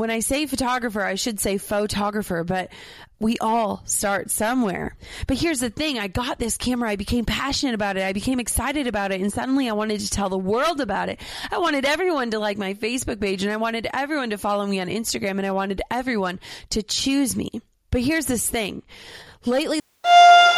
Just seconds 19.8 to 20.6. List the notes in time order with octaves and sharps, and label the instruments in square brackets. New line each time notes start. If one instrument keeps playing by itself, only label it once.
[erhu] F5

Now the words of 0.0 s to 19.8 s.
when I say photographer, I should say photographer, but we all start somewhere. But here's the thing. I got this camera. I became passionate about it. I became excited about it. And suddenly I wanted to tell the world about it. I wanted everyone to like my Facebook page and I wanted everyone to follow me on Instagram and I wanted everyone to choose me. But here's this thing lately